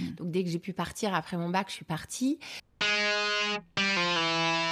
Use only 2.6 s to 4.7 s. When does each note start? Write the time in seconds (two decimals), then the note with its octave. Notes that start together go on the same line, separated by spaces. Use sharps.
2.81 G#3
3.78 G3
3.97 F3
4.16 E3